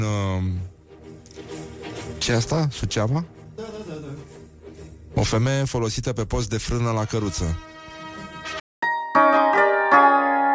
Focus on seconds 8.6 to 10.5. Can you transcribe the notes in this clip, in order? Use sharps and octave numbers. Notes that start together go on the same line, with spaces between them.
A#5
C#4 D#4 D6
D#5 G#5 C6 D6
G4 A#4 D5
C#4 F4 G#4 G#5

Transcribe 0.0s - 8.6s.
Uh, ce asta? Suceava? O femeie folosită pe post de frână la căruță.